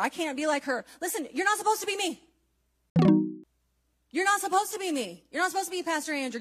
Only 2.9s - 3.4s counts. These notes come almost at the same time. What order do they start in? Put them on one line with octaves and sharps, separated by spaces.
E3 B3 F#4 G3 D#4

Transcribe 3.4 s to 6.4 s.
You're not supposed to be me. You're not supposed to be Pastor Andrew.